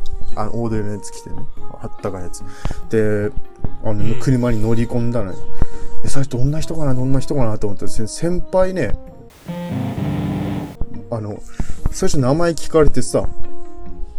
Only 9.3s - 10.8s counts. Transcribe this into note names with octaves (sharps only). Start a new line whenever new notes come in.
F3
G#2 C3
B1 E2 G2 D3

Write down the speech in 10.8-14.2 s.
あの、最初名前聞かれてさ、